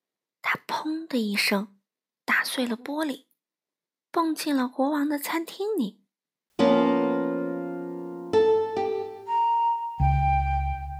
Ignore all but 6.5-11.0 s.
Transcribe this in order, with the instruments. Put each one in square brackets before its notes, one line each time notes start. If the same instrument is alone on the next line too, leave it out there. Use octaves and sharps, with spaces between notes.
[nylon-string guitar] F3 A#3 B3 C#4
A4
G4
[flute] A#5
[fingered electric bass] C#2 [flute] G5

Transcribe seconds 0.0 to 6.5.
它砰的一声打碎了玻璃，蹦进了国王的餐厅里，